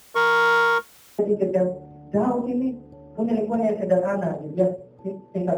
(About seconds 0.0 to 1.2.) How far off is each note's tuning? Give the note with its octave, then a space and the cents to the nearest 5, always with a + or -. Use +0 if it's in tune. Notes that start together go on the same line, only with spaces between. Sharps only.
A#4 +0 C#6 -5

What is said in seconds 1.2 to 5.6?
sedikit ya, jauh ini punya lingkungan yang sederhana gitu ya, singkat